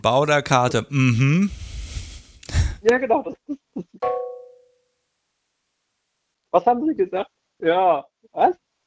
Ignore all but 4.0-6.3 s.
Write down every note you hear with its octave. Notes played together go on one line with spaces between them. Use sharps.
B4 C5 D#5 F#5 C#6